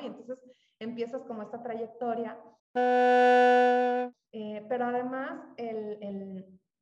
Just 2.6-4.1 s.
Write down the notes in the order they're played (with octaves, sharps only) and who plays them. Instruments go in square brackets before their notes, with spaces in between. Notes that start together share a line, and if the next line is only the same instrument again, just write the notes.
[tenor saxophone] B3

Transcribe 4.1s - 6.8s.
eh, pero además el, el